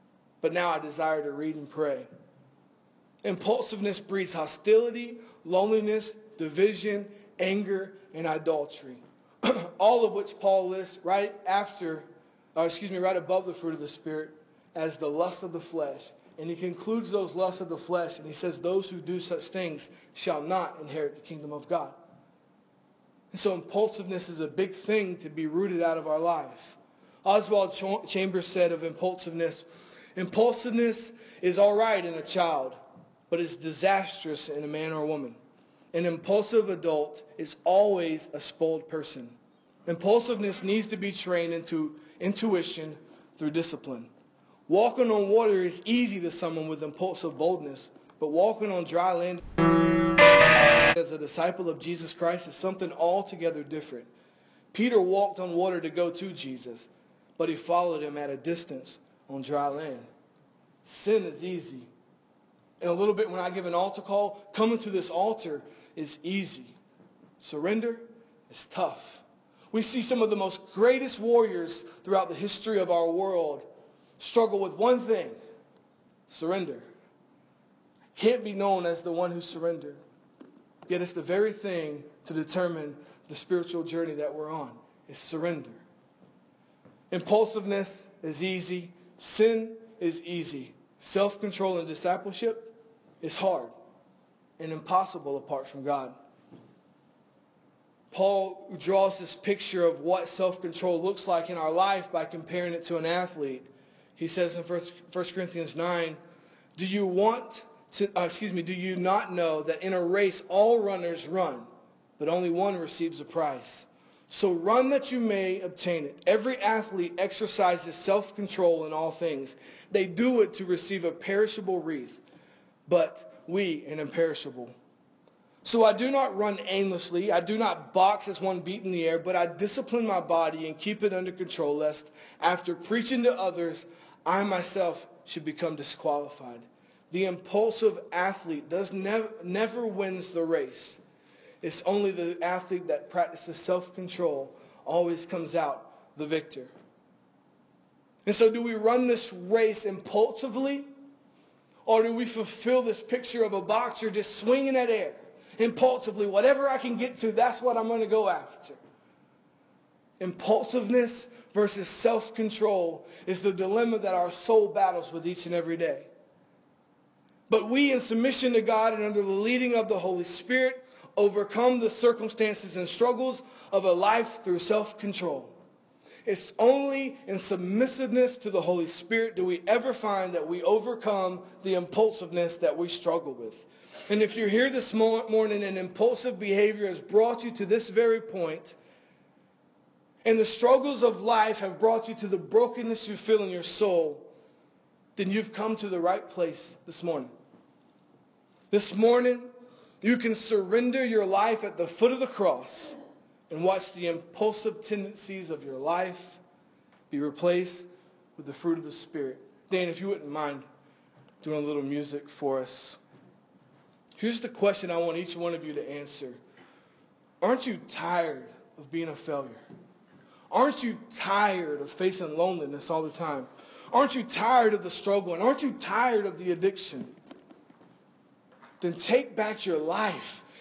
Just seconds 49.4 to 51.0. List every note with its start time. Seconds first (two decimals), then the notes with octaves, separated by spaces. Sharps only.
49.58 E3 F#3
50.19 F3 D4 B4 D5
50.41 D#2 E3 D#5 A6
50.56 D5 F#5